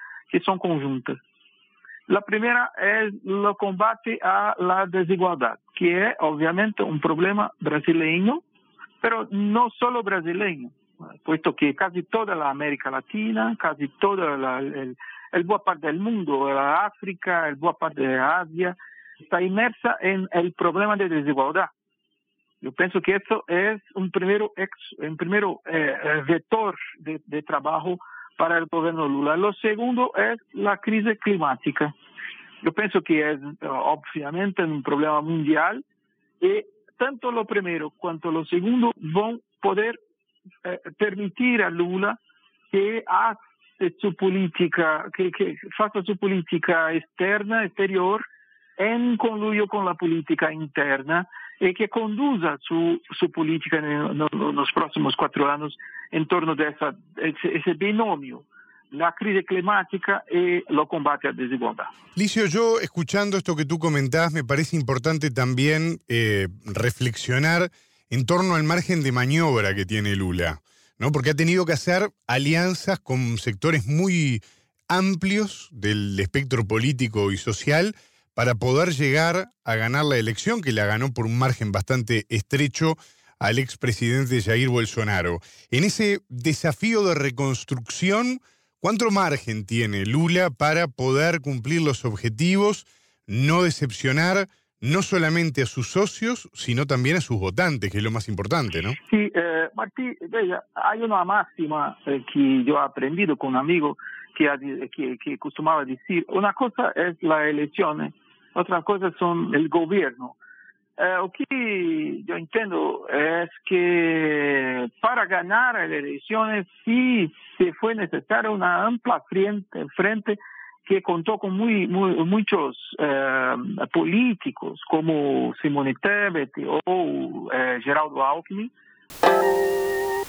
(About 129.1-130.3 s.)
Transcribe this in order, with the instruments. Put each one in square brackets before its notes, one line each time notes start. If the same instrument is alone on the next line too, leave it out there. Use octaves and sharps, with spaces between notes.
[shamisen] F3 G3 [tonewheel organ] E5 G#5
[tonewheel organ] G4 A#5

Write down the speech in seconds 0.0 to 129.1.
que son conjuntas. La primera es el combate a la desigualdad, que es obviamente un problema brasileño, pero no solo brasileño, puesto que casi toda la América Latina, casi toda la, el, el buena parte del mundo, la África, el buena parte de Asia, está inmersa en el problema de desigualdad. Yo pienso que esto es un primero, un primero eh, eh, vector de, de trabajo para el gobierno Lula. Lo segundo es la crisis climática. Yo pienso que es obviamente un problema mundial y tanto lo primero cuanto lo segundo van a poder eh, permitir a Lula que hace su política, que, que su política externa, exterior, en conluyo con la política interna y que conduza su, su política en, los próximos cuatro años en torno de esa, ese, binomio la crisis climática y lo combate a desigualdad. Licio, yo escuchando esto que tú comentás, me parece importante también eh, reflexionar en torno al margen de maniobra que tiene Lula, ¿no? Porque ha tenido que hacer alianzas con sectores muy amplios del espectro político y social para poder llegar a ganar la elección, que la ganó por un margen bastante estrecho al expresidente Jair Bolsonaro. En ese desafío de reconstrucción, ¿cuánto margen tiene Lula para poder cumplir los objetivos, no decepcionar no solamente a sus socios, sino también a sus votantes, que es lo más importante, ¿no? Sí, eh, Martí, hay una máxima eh, que yo he aprendido con un amigo que, que, que costumaba decir, una cosa es la elección otra cosa son el gobierno. Eh, lo que yo entiendo es que para ganar las elecciones sí se fue necesaria una amplia frente, que contó con muy, muchos eh, políticos como Simone Tebet o eh, Geraldo Alckmin,